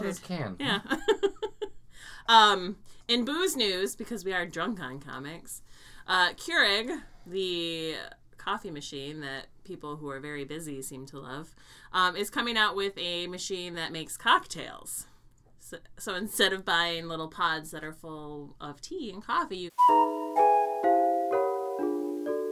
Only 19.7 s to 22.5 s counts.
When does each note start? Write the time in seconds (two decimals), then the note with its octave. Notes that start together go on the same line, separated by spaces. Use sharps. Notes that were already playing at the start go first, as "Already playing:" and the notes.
19.79 B5
19.89 D#4 G#4 B4 E5 A#5
20.36 G#4 B4 E5 G5 G#5
20.83 E4 G4 C5 F5
21.31 G4 A#4 C#5 F#5 B5
21.79 D4 F4 G#4
22.26 F#4 A4 D5